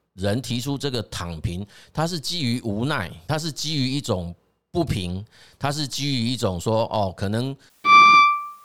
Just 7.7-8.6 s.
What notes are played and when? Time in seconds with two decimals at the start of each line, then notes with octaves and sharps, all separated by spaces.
7.87 D6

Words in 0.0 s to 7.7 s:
人提出这个躺平，他是基于无奈，他是基于一种不平，他是基于一种说哦，可能